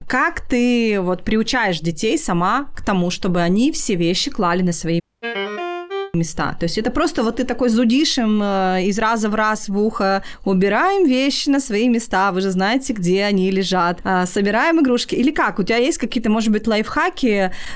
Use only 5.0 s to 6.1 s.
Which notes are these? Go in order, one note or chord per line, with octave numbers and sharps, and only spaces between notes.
A#3
G3
G#3
F4
G4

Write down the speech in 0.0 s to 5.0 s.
Как ты вот приучаешь детей сама к тому, чтобы они все вещи клали на свои